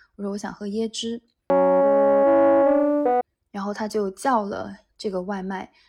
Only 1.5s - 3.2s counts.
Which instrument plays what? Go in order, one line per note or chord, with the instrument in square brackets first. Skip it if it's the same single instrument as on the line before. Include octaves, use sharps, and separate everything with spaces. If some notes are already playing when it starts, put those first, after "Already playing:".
Already playing: [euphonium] F#3 [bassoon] C#4
[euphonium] G#3
E4
D4
[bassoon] B3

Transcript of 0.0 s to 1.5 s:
我说我想喝椰汁，